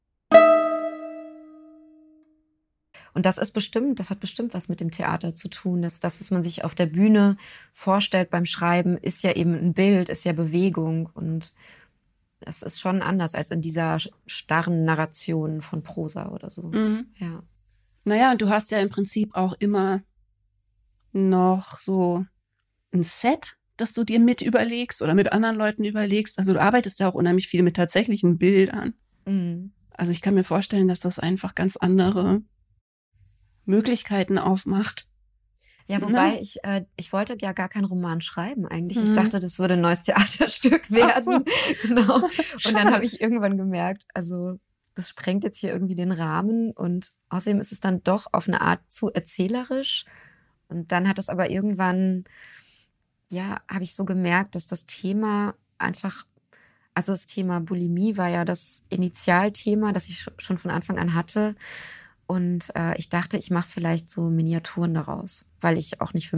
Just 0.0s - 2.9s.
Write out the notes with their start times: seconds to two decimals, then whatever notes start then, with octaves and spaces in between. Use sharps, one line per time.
0.31 D#4 E5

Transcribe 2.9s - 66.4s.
und das ist bestimmt, das hat bestimmt was mit dem Theater zu tun, dass das, was man sich auf der Bühne vorstellt beim Schreiben, ist ja eben ein Bild, ist ja Bewegung und das ist schon anders als in dieser starren Narration von Prosa oder so. Mhm. Ja. Naja, und du hast ja im Prinzip auch immer noch so ein Set, das du dir mit überlegst oder mit anderen Leuten überlegst. Also du arbeitest ja auch unheimlich viel mit tatsächlichen Bildern. Mhm. Also ich kann mir vorstellen, dass das einfach ganz andere Möglichkeiten aufmacht. Ja, wobei Ne? ich, äh, ich wollte ja gar keinen Roman schreiben eigentlich. Ich Mhm. dachte, das würde ein neues Theaterstück werden. Genau. Und dann habe ich irgendwann gemerkt, also das sprengt jetzt hier irgendwie den Rahmen und außerdem ist es dann doch auf eine Art zu erzählerisch. Und dann hat es aber irgendwann, ja, habe ich so gemerkt, dass das Thema einfach, also das Thema Bulimie war ja das Initialthema, das ich sch- schon von Anfang an hatte. Und äh, ich dachte, ich mache vielleicht so Miniaturen daraus, weil ich auch nicht für